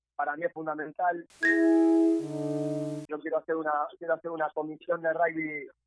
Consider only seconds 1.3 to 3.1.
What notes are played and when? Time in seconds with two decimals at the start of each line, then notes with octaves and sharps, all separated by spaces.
1.43 E4 G#4 G#6 A#6
2.21 D3 D#4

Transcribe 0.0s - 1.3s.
Para mí es fundamental.